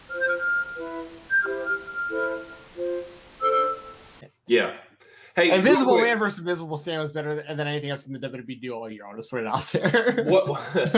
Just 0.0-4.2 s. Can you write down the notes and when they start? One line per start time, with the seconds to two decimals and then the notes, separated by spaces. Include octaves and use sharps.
0.10 F4 C5 F6
0.19 G6
0.27 F6
0.76 E4 B4
1.30 G6
1.43 E4 G4 C5 F6
1.64 F6
1.87 F6
2.10 E4 A4 C5
2.75 F4 C5
3.42 D4 A4 C5 E6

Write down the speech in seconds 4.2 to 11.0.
Yeah. Hey, Invisible Man versus Invisible Stan was better than, than anything else in the WWE do all year. I'll just put it out there. What?